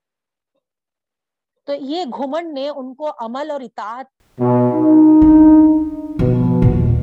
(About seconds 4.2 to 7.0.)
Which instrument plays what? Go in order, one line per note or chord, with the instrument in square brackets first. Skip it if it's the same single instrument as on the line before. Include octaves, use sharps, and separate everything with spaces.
[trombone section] B2
D#4
[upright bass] D4
[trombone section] B2 [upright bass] F3
[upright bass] D#2 A#2